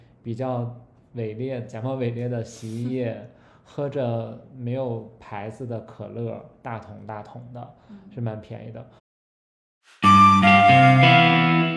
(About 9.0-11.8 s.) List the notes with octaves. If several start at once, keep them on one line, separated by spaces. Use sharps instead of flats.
G2 D6
G2 G4 F5
C3
E3 B3 E4